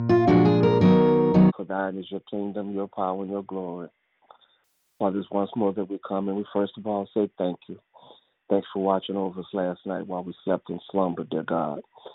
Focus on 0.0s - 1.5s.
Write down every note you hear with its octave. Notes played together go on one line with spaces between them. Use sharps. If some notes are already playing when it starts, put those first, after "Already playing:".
Already playing: A#2
F4
A#2 F3 G#3 D4 F#4
G#4
A#4
D#3 F#3 B3 D#4 A#4
D#3 F#3 B3 D#4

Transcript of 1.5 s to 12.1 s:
For thine is your kingdom, your power, and your glory. Father, once more that we come and we first of all say thank you. Thanks for watching over us last night while we slept in slumber, dear God.